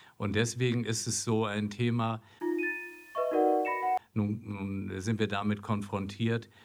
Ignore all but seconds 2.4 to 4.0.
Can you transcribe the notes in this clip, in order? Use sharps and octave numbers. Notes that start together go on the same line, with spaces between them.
D#4 F4
A6 D#7
B4 D#5 E5 C#6
D#4 F#4 A#4 D5 F#5
B5 A#6 C#7 E7
F#5